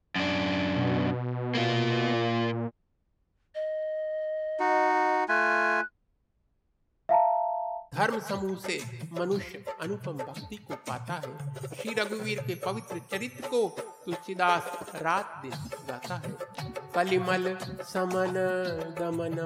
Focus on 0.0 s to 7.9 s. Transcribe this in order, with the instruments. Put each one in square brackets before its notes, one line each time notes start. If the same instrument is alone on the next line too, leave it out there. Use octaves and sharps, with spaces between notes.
[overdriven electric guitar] F#2 D4
[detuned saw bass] B2
[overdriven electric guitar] A#3 F4
[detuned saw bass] A#2
[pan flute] D#5
[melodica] D#4 F#4
[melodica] A3 F4 G#5 [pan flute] F#6
[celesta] E5 F5 A5 A#5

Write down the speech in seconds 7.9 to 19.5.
धर्म समूह से मनुष्य अनुपम भक्ति को पाता है, श्री रघुवीर के पवित्र चरित्र को तुलसीदास रात दिन गाता है। कलिमल समन, गमन